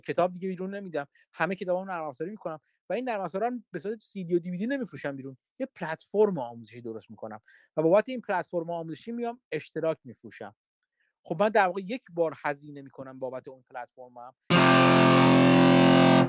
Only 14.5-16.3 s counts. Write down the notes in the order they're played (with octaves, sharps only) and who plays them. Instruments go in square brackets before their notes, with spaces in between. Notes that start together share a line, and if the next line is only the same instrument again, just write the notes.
[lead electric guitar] C3 F3